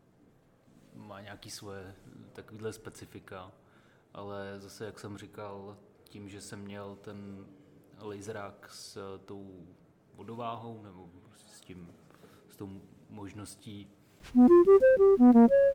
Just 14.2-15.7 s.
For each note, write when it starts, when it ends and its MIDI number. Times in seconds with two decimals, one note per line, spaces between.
14.35 14.47 59
14.49 14.62 65
14.66 14.76 67
14.81 14.95 72
14.98 15.14 67
15.19 15.34 59
15.34 15.46 58
15.50 15.68 73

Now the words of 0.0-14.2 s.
má nějaký svoje takovýhle specifika, ale zase, jak jsem říkal, tím, že jsem měl ten laserák s tou vodováhou nebo prostě s tím, s tou možností